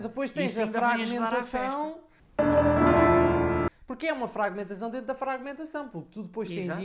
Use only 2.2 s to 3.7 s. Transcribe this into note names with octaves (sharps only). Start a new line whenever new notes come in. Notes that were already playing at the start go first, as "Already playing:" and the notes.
E1 D4
D4
D2 D3 F3 E4
F4
E4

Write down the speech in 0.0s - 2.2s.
A, depois tens a fragmentação,